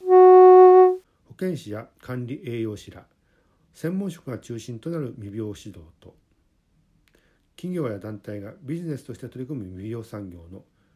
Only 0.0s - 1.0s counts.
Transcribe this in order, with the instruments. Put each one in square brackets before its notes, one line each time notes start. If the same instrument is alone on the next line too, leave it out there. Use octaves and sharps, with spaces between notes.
[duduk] F#4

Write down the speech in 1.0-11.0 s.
保健師や管理栄養士ら専門職が中心となる未病指導と企業や団体がビジネスとして取り組む未病産業の